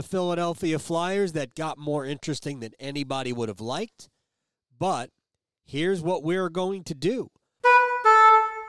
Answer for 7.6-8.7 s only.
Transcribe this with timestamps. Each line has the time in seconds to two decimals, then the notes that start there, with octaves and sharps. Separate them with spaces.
7.64 B4
8.05 A4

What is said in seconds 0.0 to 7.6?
Philadelphia Flyers that got more interesting than anybody would have liked. But here's what we're going to do